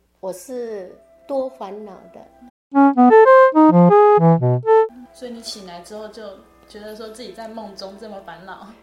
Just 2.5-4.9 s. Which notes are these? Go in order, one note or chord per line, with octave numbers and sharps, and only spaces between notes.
C#4
B3
A4
C5
D#4
F3
G#4
E3
B2
A4